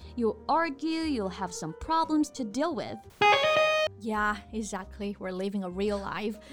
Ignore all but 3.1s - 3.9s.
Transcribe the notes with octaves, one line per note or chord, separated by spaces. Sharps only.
G#4
C#5
D#5
D#5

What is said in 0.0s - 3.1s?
You'll argue, you'll have some problems to deal with.